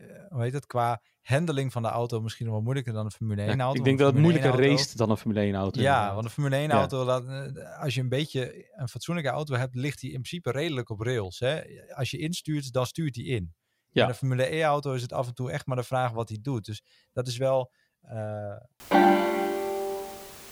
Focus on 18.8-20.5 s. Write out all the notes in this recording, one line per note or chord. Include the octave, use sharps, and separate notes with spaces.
G3 A3 D4 F4 G4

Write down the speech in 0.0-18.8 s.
hoe heet het, qua handling van de auto misschien nog wel moeilijker dan een Formule 1 Ja, auto. ik denk dat het moeilijker 1 auto- race dan een Formule 1 auto. Ja, want een Formule 1 auto, eh, als je een beetje een fatsoenlijke auto hebt, ligt die in principe redelijk op rails. Hè? Als je instuurt, dan stuurt hij in. Ja. Bij een Formule E-auto is het af en toe echt maar de vraag wat hij doet. Dus dat is wel, eh,